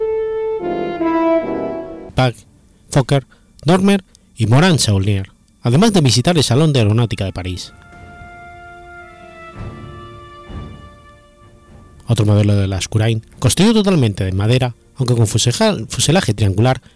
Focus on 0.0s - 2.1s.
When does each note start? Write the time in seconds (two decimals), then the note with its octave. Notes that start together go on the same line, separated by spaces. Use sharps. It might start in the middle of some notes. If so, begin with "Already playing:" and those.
Already playing: A4
0.60 G2 E3 G#3 C4 D#4 F4
1.01 E4
1.41 E2 B2 G3 A#3 C#4 E4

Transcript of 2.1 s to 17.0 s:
Pack, Fokker, Dormer y Morin Saulnier, además de visitar el Salón de Aeronáutica de París. Otro modelo de la Lascurain, construido totalmente de madera, aunque con fuselaje triangular,